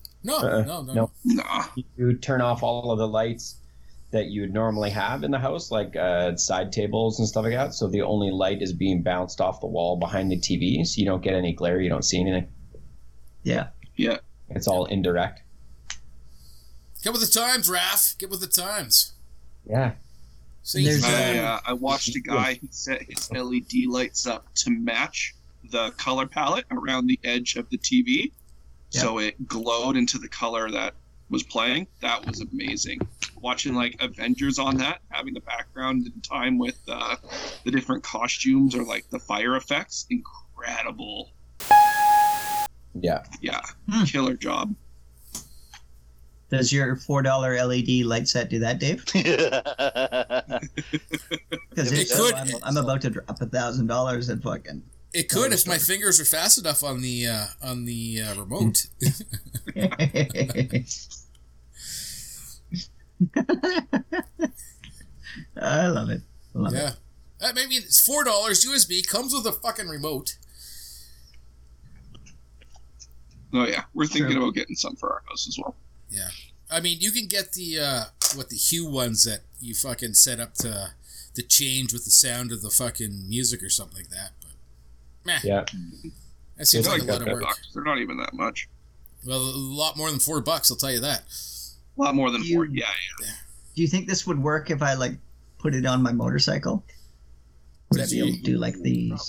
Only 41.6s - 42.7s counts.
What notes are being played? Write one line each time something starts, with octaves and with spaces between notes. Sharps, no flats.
G#5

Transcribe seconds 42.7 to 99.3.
Yeah. Yeah, Hmm. killer job. Does your four dollar LED light set do that, Dave? Because It if so, could- I'm, I'm about to drop a thousand dollars and fucking. it could if my fingers are fast enough on the uh, on the uh, remote. I love it. I love yeah, uh, maybe it's four dollars USB. Comes with a fucking remote. Oh yeah, we're thinking Sure. about getting some for our house as well. Yeah, I mean you can get the uh, what the Hue ones that you fucking set up to to change with the sound of the fucking music or something like that. But meh, Yeah. that seems It's like a lot of work. bucks. They're not even that much. Well, a lot more than four bucks. I'll tell you that. A lot more than You- four. Yeah, yeah. Do you think this would work if I like put it on my motorcycle? Would I be able to do like the,